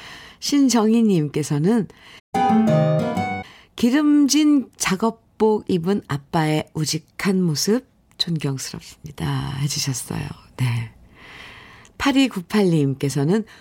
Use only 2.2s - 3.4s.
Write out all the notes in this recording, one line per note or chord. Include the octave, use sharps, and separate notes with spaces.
B3 G#4 G5 G#5
A3
C3 D#3 D5 D#5
A#3 B3
G2 F#5